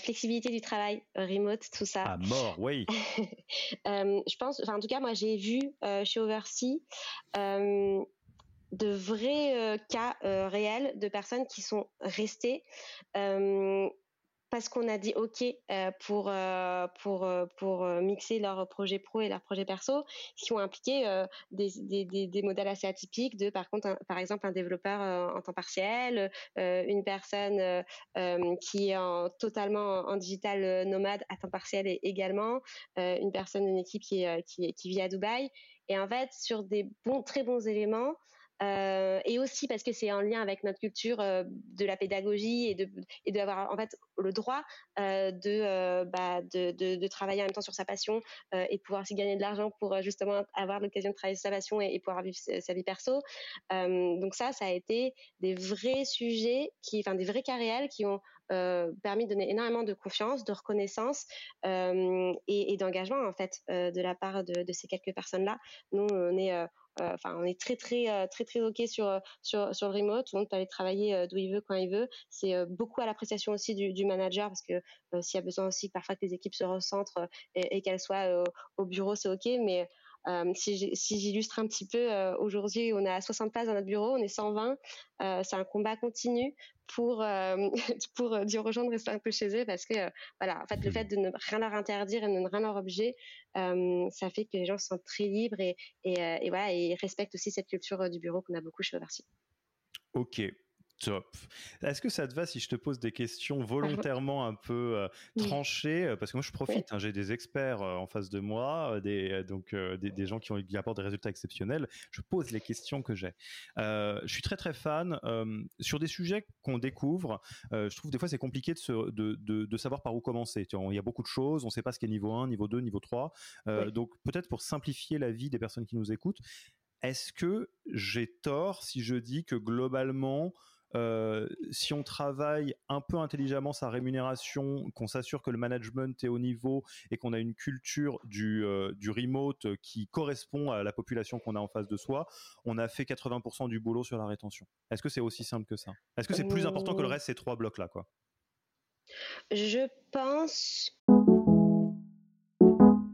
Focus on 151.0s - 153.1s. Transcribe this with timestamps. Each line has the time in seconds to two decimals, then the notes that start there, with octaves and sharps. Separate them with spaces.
151.08 G#3 B3
151.27 F#3 A3
151.47 E3 G#3
152.61 F#3 A3
152.80 G#3 B3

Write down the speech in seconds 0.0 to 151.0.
flexibilité du travail, remote, tout ça. À mort, oui. je pense, enfin en tout cas moi j'ai vu chez Oversea de vrais cas réels de personnes qui sont restées parce qu'on a dit OK euh, pour euh, pour euh, pour mixer leurs projets pro et leurs projets perso, qui ont impliqué des, des, des, des, modèles assez atypiques de par contre par exemple un développeur en temps partiel, une personne qui est en, totalement en digital nomade à temps partiel également, une personne d'une équipe qui, qui qui vit à Dubaï. Et en fait sur des bons très bons éléments euh, et aussi parce que c'est en lien avec notre culture euh, de la pédagogie et de et d'avoir en fait le droit euh, de, euh, bah, de, de, de travailler en même temps sur sa passion et pouvoir aussi gagner de l'argent pour justement avoir l'occasion de travailler sur sa passion et, pouvoir vivre sa, vie perso. donc ça, ça a été des vrais sujets qui, enfin des vrais cas réels qui ont permis de donner énormément de confiance, de reconnaissance et, et d'engagement en fait de la part de, de ces quelques personnes-là. Nous, on est enfin, on est très très euh, très très ok sur sur sur le remote. Tout le monde peut aller travailler euh, d'où il veut quand il veut. C'est beaucoup à l'appréciation aussi du, du, manager parce que s'il y a besoin aussi parfois que les équipes se recentrent et, et qu'elles soient au bureau, c'est ok. Mais euh, si j'illustre un petit peu, euh, aujourd'hui, on a 60 places dans notre bureau, on est 120. Euh, c'est un combat continu pour pour dire aux gens de rester un peu chez eux parce que voilà, en fait, le fait de ne rien leur interdire et de ne rien leur obliger, ça fait que les gens sentent très libres et, et, et voilà, et respectent aussi cette culture du bureau qu'on a beaucoup chez Oversea. Ok, Top. Est-ce que ça te va si je te pose des questions volontairement un peu euh, tranchées euh, Parce que moi, je profite. Hein, J'ai des experts euh, en face de moi, euh, des, donc des, des, gens qui, ont, qui, apportent des résultats exceptionnels. Je pose les questions que j'ai. je suis très très fan sur des sujets qu'on découvre. je trouve des fois c'est compliqué de, se, de, de, de, savoir par où commencer. Il y a beaucoup de choses. On ne sait pas ce qu'est niveau 1, niveau 2, niveau 3. Oui. Donc peut-être pour simplifier la vie des personnes qui nous écoutent, est-ce que j'ai tort si je dis que globalement, euh, si on travaille un peu intelligemment sa rémunération, qu'on s'assure que le management est au niveau et qu'on a une culture du, euh, du remote qui correspond à la population qu'on a en face de soi, on a fait 80% du boulot sur la rétention. Est-ce que c'est aussi simple que ça? Est-ce que c'est plus important que le reste, ces trois blocs-là quoi? Je pense